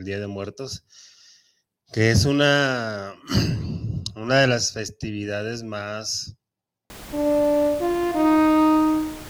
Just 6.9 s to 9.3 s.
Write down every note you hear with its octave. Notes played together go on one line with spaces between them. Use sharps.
D4
F4
D#4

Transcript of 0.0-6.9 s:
Día de Muertos, que es una, una de las festividades más,